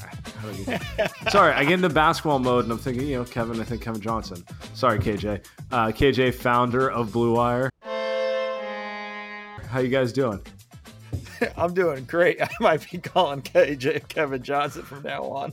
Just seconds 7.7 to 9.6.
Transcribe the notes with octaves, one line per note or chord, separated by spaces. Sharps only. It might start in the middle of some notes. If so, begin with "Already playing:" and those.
A3 C5
G#3